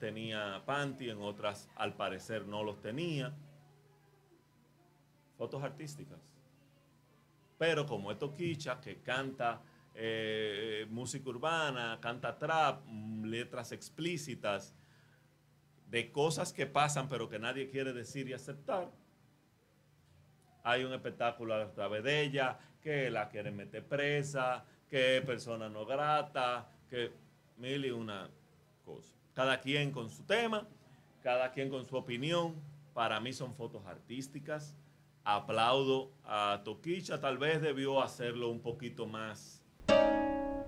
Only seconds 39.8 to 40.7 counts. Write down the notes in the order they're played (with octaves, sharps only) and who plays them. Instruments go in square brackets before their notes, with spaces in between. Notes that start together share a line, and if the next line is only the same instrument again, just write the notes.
[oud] C#4 D#4 D5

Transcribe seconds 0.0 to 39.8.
tenía panty, en otras al parecer no los tenía. Fotos artísticas. Pero como es Toquicha, que canta eh, música urbana, canta trap, mm, letras explícitas, de cosas que pasan pero que nadie quiere decir y aceptar, hay un espectáculo a través de ella, que la quieren meter presa, que persona no grata, que mil y una Cada quien con su tema, cada quien con su opinión. Para mí son fotos artísticas. Aplaudo a Toquicha, tal vez debió hacerlo un poquito más